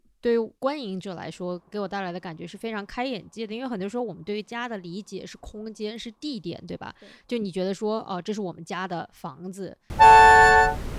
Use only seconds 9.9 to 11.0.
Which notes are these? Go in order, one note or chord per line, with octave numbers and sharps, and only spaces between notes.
A4 C#5 F#5 A5